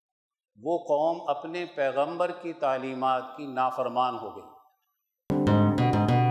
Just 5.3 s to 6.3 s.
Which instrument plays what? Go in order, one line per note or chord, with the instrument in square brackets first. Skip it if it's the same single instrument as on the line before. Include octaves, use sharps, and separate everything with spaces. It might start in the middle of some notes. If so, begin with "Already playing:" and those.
Already playing: [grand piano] D3 G3 C4
[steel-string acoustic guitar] G#2
B2
G#2
B2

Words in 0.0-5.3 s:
وہ قوم اپنے پیغمبر کی تعلیمات کی نافرمان ہو گئی۔